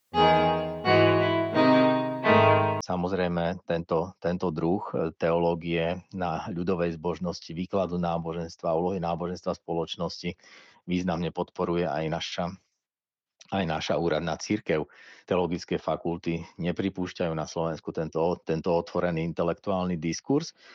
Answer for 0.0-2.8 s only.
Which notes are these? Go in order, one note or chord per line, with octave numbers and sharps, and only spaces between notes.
E2 D#3 G#3 G#4
G#2 E3 G#3 F#4
E4
C3 D#3 G#3 D#4
G#2 D#3 G#3 A3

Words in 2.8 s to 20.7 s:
samozrejme tento, tento druh e, teológie na ľudovej zbožnosti, výkladu náboženstva, úlohy náboženstva spoločnosti významne podporuje aj naša, aj naša úradná církev. Teologické fakulty nepripúšťajú na Slovensku tento, tento otvorený intelektuálny diskurs